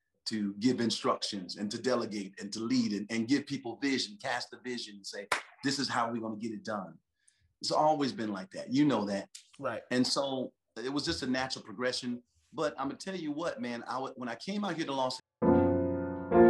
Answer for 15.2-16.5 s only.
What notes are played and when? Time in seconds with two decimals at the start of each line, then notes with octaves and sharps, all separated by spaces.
15.42 F#2 F3 B3
16.31 F3 A#3 F4